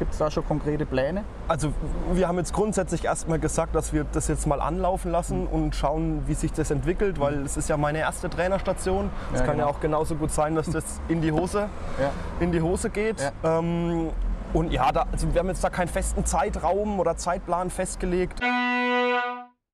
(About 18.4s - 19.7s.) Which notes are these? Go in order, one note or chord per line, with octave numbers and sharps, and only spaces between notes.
B3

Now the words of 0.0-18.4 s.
Gibt es da schon konkrete Pläne? Also wir haben jetzt grundsätzlich erstmal gesagt, dass wir das jetzt mal anlaufen lassen mhm. und schauen, wie sich das entwickelt, weil es ist ja meine erste Trainerstation. Es ja, kann genau. ja auch genauso gut sein, dass das in die Hose, ja. in die Hose geht. Ja. Ähm, und ja, da, also wir haben jetzt da keinen festen Zeitraum oder Zeitplan festgelegt.